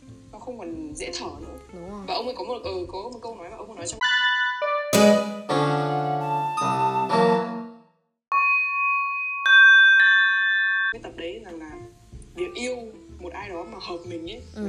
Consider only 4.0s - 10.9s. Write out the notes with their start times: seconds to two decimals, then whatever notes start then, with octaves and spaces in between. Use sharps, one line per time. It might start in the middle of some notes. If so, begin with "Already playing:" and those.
4.01 B5 F#6 A6
4.62 D5
4.93 G#3 B4 D5 D#5
5.49 D3 F3 C#4 F#5
6.20 A5
6.57 C2 D#6
7.10 E3 F#3 A#3
8.32 C#6
9.46 G6
10.00 A6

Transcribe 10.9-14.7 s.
cái tập đấy rằng là việc yêu một ai đó mà hợp mình ấy ừ.